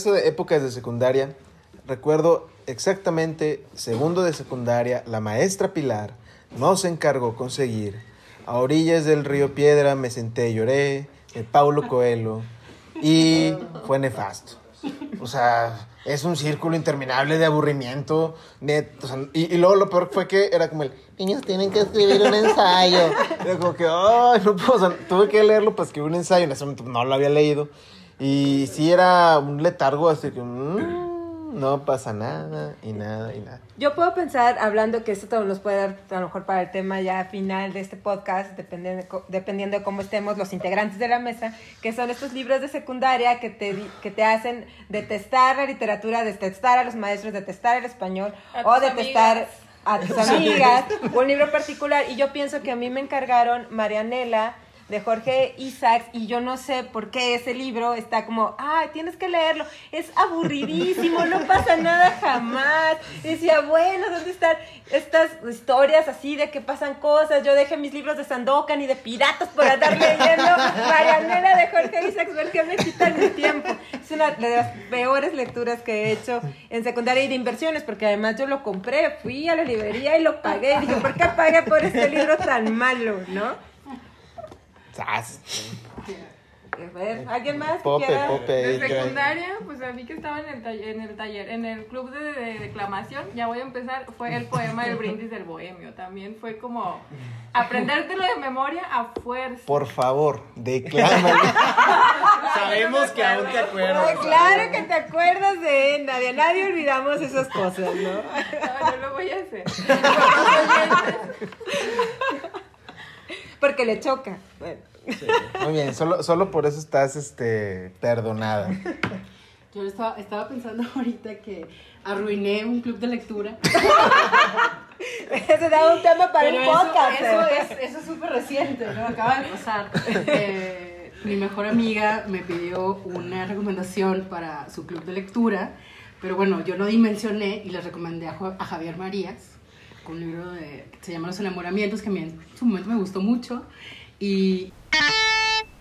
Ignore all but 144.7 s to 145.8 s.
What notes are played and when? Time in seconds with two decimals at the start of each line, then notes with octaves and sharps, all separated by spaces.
144.94 D#4
145.01 D4
145.09 A4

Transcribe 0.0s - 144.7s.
eso de épocas de secundaria, recuerdo exactamente segundo de secundaria, la maestra Pilar nos encargó conseguir a orillas del río Piedra, me senté lloré, de Paulo Coelho, y fue nefasto. O sea, es un círculo interminable de aburrimiento. Net, o sea, y, y luego lo peor fue que era como el, niños tienen que escribir un ensayo. Era como que, ay, no puedo, tuve que leerlo para escribir un ensayo. En ese momento no lo había leído. Y sí era un letargo, así que, mm, no pasa nada, y nada, y nada. Yo puedo pensar, hablando que esto nos puede dar a lo mejor para el tema ya final de este podcast, dependiendo de, co- dependiendo de cómo estemos los integrantes de la mesa, que son estos libros de secundaria que te, di- que te hacen detestar la literatura, detestar a los maestros, detestar el español A o detestar amigas. a tus amigas, un libro particular. Y yo pienso que a mí me encargaron Marianela de Jorge Isaacs y yo no sé por qué ese libro está como, ay, tienes que leerlo, es aburridísimo, no pasa nada jamás. Y decía, bueno, ¿dónde están estas historias así de que pasan cosas? Yo dejé mis libros de Sandokan y de piratas por andar leyendo Marianela de Jorge Isaacs, ¿por qué me quitan mi tiempo? Es una de las peores lecturas que he hecho en secundaria y de inversiones, porque además yo lo compré, fui a la librería y lo pagué. Y dije, ¿por qué pagué por este libro tan malo, no? ¡Zas! A ver, ¿alguien más Pope, quiera? Pope. De secundaria, pues a mí que estaba en el, taller, en el taller, en el club de, de declamación, ya voy a empezar, fue el poema El brindis del bohemio. También fue como aprendértelo de memoria a fuerza. Por favor, declámalo. Sabemos que aún te acuerdas. Ay, claro que te acuerdas de él, nadie, nadie olvidamos esas cosas, ¿no? No, no lo voy a hacer. Porque le choca. Bueno. Muy bien, solo, solo por eso estás este, perdonada. Yo estaba, estaba pensando ahorita que arruiné un club de lectura. Ese da un tema para Pero un eso, podcast. eso ¿eh? es eso es súper reciente, ¿no? Acaba de pasar. Eh, mi mejor amiga me pidió una recomendación para su club de lectura, pero bueno, yo no dimensioné y le recomendé a, Jo- a Javier Marías, un libro de, que se llama Los enamoramientos, que a mí en su momento me gustó mucho. Y,